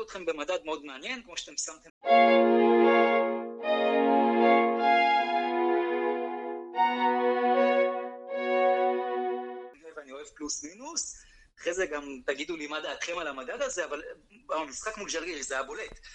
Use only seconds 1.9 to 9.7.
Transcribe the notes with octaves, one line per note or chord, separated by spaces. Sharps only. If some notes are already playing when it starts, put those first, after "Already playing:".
A#3 F4 G#4 C#5 F5
C#5 F5
A#3 C#4 F4 G#4 D#5
C#5 F5
F5 G#5
B3 F4 G#4
B3 F#4 F#5 A#5
C#5
B3 F#4 C#5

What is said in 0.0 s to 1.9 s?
אתכם במדד מאוד מעניין, כמו שאתם שמתם